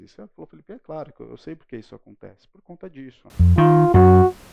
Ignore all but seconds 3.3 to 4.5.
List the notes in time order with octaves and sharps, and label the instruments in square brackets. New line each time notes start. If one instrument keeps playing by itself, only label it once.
[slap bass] F2
[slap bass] D#3 [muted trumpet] F4
[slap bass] F#2 [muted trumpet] F#4